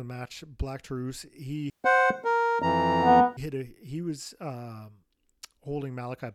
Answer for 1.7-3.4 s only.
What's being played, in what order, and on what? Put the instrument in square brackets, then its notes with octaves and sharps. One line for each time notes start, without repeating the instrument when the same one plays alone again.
[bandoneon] C5 F#5
A#4
F2 E3 A#5
[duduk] B3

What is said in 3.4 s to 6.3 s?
hit a he was um, holding Malakai